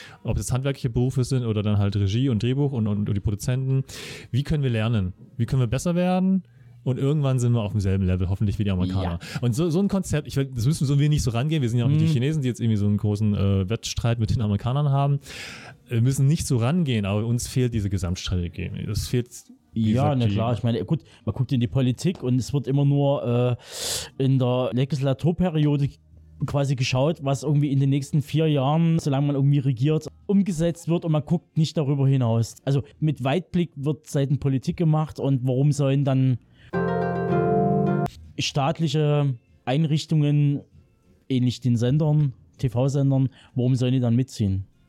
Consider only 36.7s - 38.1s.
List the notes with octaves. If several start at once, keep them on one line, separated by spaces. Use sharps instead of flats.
F2 C3 F3 G4
A#4
G4
G4
F2 D3 G3 F4
C3 G3 F4